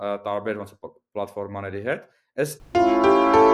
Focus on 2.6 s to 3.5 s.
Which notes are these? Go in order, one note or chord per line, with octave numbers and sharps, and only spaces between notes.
A3 C#4 E4 F4
G4
A4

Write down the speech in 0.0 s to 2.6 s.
տարբեր ոնց պլատֆորմաների հետ։ Այս